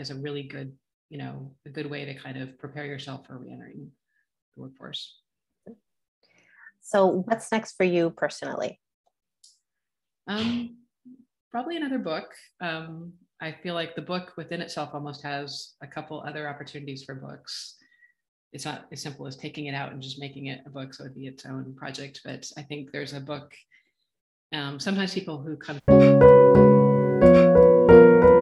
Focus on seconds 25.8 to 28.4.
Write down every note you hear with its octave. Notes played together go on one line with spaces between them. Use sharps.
C#3 G#3 C#4 F#4 C#5
B4
C#3 G#3 C#4 F#4 B4
F3 B3 F4 C#5
B4
F3 B3 F4 A#4
B4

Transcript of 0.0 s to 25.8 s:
is a really good you know a good way to kind of prepare yourself for reentering the workforce. So what's next for you personally? Um probably another book. Um I feel like the book within itself almost has a couple other opportunities for books. It's not as simple as taking it out and just making it a book, so it'd be its own project. But I think there's a book um, sometimes people who come